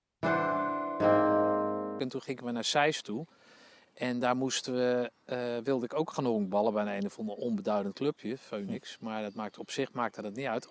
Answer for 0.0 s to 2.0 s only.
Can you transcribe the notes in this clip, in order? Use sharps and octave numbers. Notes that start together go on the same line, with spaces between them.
E3 D4 C5 F#5
G#2 A#3 C4